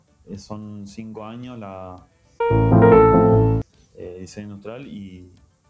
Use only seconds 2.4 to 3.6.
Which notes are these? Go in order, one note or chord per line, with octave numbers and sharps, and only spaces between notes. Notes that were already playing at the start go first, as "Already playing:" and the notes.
Already playing: A#4
A1
A2 F3 C4
A#4
A1 A4
A2 F3 C4
A1